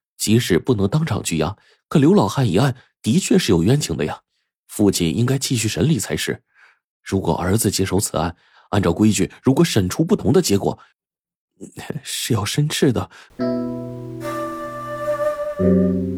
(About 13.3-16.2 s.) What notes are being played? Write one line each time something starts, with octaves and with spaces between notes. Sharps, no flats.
B2 E4
D5
F#2 C3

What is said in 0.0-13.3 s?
即使不能当场拘押，可刘老汉一案的确是有冤情的呀。父亲应该继续审理才是。如果儿子接手此案，按照规矩，如果审出不同的结果，是要申斥的，